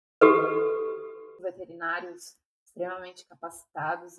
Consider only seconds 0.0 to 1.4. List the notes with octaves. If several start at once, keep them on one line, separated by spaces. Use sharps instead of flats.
F#4 G4 A4 B4